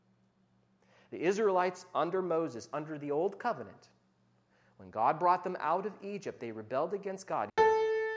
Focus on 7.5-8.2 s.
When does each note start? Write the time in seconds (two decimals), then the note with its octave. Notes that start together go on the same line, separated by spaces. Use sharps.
7.58 A4